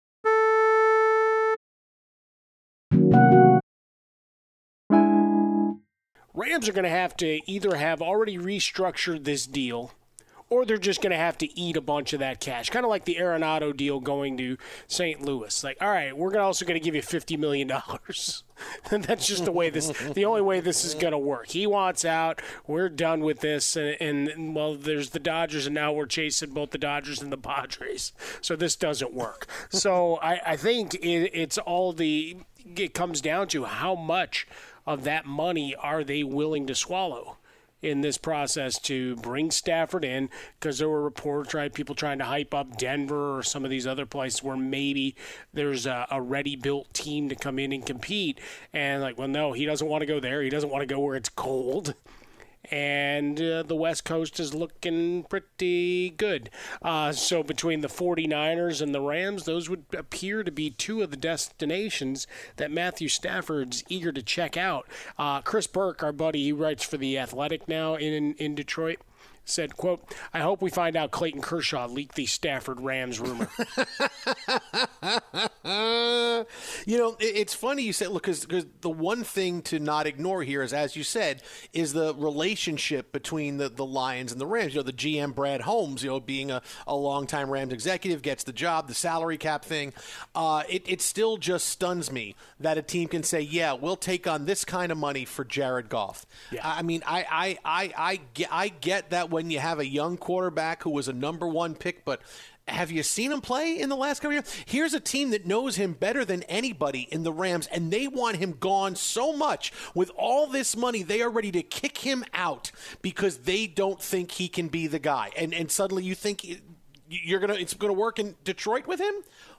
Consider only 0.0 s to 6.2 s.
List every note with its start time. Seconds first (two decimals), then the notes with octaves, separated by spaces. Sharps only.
0.25 A4
2.91 D#3 F#3 A#3 C#4
3.11 C3 F#3 A3 A#3 F#5
3.32 E3 F#4
4.90 G#3 D4 E4 G#5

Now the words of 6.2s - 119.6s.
Rams are going to have to either have already restructured this deal or they're just going to have to eat a bunch of that cash. Kind of like the Arenado deal going to St. Louis. Like, all right, we're also going to give you $50 million. That's just the way this, the only way this is going to work. He wants out. We're done with this. And, and, well, there's the Dodgers, and now we're chasing both the Dodgers and the Padres. So this doesn't work. so I, I think it, it's all the, it comes down to how much of that money are they willing to swallow in this process to bring Stafford in because there were reports, right? People trying to hype up Denver or some of these other places where maybe there's a, a ready built team to come in and compete. And like, well, no, he doesn't want to go there. He doesn't want to go where it's cold and uh, the West Coast is looking pretty good. Uh, so between the 49ers and the Rams, those would appear to be two of the destinations that Matthew Stafford's eager to check out. Uh, Chris Burke, our buddy, he writes for the Athletic now in in Detroit said, quote, I hope we find out Clayton Kershaw leaked the Stafford Rams rumor. you know, it's funny you said, look, because the one thing to not ignore here is, as you said, is the relationship between the, the Lions and the Rams. You know, the GM Brad Holmes, you know, being a, a longtime Rams executive, gets the job, the salary cap thing. Uh, it, it still just stuns me that a team can say, yeah, we'll take on this kind of money for Jared Goff. Yeah. I mean, I, I, I, I, get, I get that when you have a young quarterback who was a number one pick, but have you seen him play in the last couple years? Here's a team that knows him better than anybody in the Rams, and they want him gone so much. With all this money, they are ready to kick him out because they don't think he can be the guy. And and suddenly you think you're gonna it's gonna work in Detroit with him?